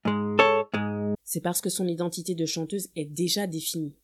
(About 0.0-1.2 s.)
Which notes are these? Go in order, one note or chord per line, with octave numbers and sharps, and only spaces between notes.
G#2 G#3
A4 C#5
G#2 G#3